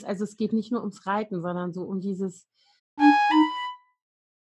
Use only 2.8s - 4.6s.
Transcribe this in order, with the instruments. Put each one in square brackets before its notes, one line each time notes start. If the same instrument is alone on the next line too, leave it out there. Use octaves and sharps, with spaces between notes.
[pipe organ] D4 [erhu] G#5
[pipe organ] D#4 [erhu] B5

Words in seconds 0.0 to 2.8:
Also es geht nicht nur ums Reiten, sondern so um dieses